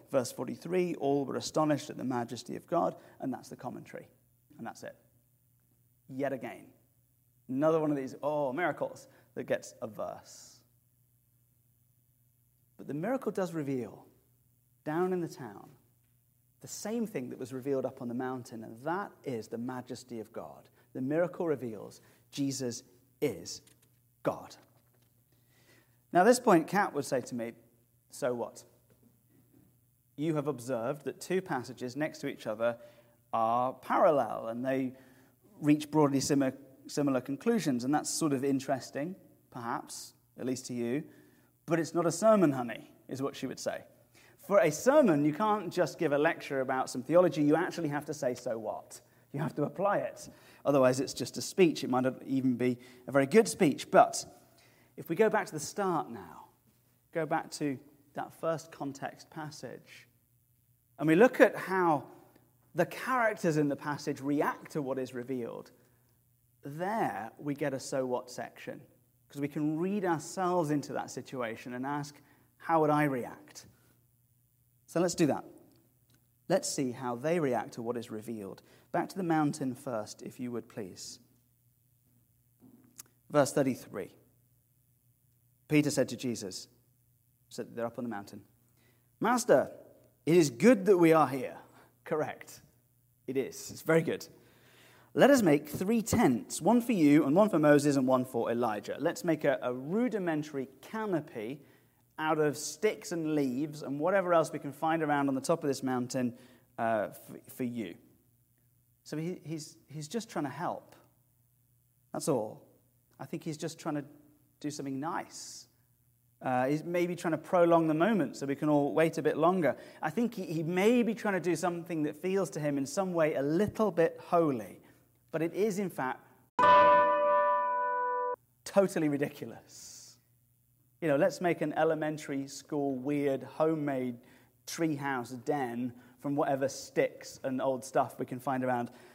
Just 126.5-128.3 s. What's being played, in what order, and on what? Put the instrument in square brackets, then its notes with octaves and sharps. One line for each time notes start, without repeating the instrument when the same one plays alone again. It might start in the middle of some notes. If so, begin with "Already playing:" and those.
[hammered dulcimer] B4 D5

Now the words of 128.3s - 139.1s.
totally ridiculous. You know, let's make an elementary school weird homemade treehouse den from whatever sticks and old stuff we can find around